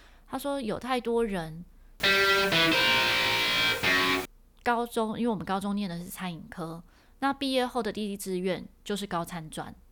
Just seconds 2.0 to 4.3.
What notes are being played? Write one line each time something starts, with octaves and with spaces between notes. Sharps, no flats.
G3
E3
A#4 C5
F#2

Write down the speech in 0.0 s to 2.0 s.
他说有太多人